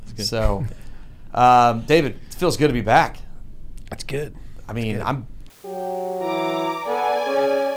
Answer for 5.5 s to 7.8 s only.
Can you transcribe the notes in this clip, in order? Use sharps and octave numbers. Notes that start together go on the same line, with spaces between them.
F#3 G4
E3 A#5 D6
B3 A4 D5 G#5
C#4 G#4